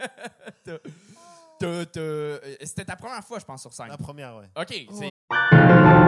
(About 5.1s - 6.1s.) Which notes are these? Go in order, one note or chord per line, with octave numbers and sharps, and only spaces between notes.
A#5 D6 F#6 G6 A6
B1 D#3 F3 G#3 F5 C#7
F#4 C5 C#5 F6
A#1 D#2 A5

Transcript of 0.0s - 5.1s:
T'as- t'as- t'as- euh, C'était ta première fois, je pense, sur scène. La première, ouais. OK, c'est